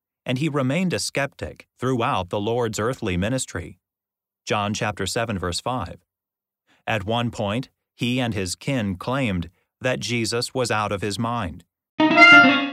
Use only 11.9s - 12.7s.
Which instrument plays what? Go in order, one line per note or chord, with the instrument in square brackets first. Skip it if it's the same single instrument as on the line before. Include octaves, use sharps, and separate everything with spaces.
[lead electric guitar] D#4
E4
[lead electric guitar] D#4 [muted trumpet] F5
[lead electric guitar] D4
C4
C#4